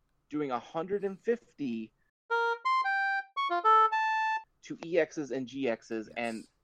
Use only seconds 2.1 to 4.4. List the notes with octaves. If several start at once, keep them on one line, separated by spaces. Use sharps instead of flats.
A#4
C6
G5
C#6
F4
A4
A5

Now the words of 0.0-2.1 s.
doing 150